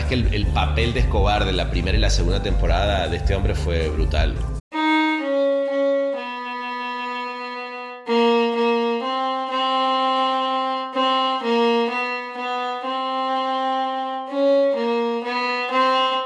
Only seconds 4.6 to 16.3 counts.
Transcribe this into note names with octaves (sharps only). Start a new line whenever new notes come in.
D#4
C#4
C#4
B3
A#3
A#3
C4
C4
C4
A#3
B3
B3
C4
C#4
A#3
B3
C4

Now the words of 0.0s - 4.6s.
es que el, papel de Escobar de la primera y la segunda temporada de este hombre fue brutal.